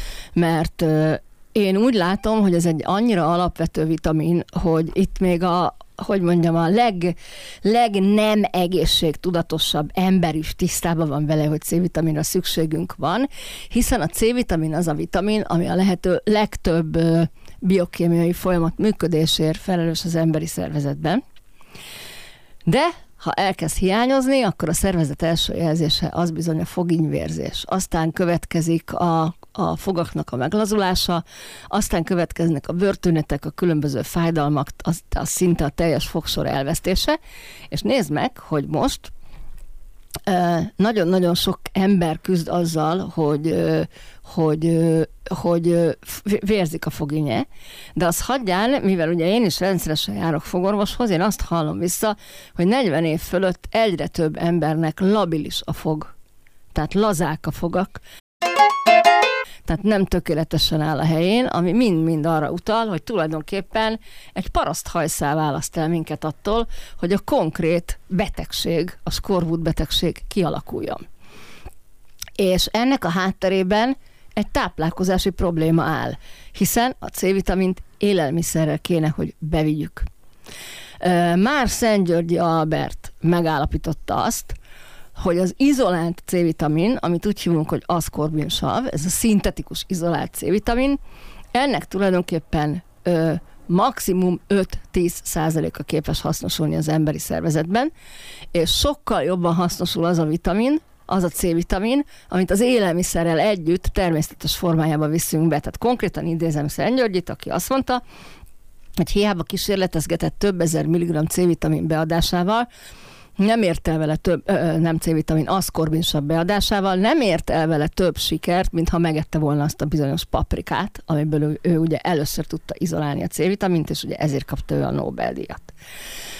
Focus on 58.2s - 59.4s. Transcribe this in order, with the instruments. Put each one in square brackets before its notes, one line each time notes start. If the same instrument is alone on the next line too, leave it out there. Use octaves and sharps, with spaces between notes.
[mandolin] F4 C5
G#4 C#5
C#6
A3 E4 F4 A4
F4 G#4 F5 A#5
A4 B4 C5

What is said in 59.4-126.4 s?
tehát nem tökéletesen áll a helyén, ami mind-mind arra utal, hogy tulajdonképpen egy paraszt hajszál választ el minket attól, hogy a konkrét betegség, a skorbut betegség kialakuljon. És ennek a hátterében egy táplálkozási probléma áll, hiszen a C-vitamint élelmiszerrel kéne, hogy bevigyük. Már Szent Györgyi Albert megállapította azt, hogy az izolált C-vitamin, amit úgy hívunk, hogy aszkorbinsav, ez a szintetikus izolált C-vitamin, ennek tulajdonképpen ö, maximum 5-10 százaléka képes hasznosulni az emberi szervezetben, és sokkal jobban hasznosul az a vitamin, az a C-vitamin, amit az élelmiszerrel együtt természetes formájába viszünk be. Tehát konkrétan idézem Szent Györgyit, aki azt mondta, hogy hiába kísérletezgetett több ezer milligram C-vitamin beadásával, nem ért el vele több, ö, nem C-vitamin, aszkorbinsav beadásával, nem ért el vele több sikert, mintha megette volna azt a bizonyos paprikát, amiből ő, ő ugye először tudta izolálni a C-vitamint, és ugye ezért kapta ő a Nobel-díjat.